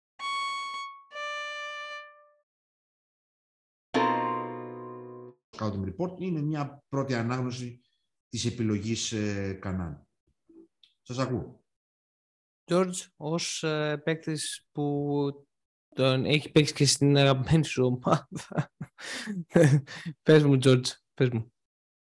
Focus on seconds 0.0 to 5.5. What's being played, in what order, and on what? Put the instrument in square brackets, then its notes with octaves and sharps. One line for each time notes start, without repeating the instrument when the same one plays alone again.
[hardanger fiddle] C#6
D5
[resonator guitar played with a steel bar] B2 C4 D#4 F4 A4 A#4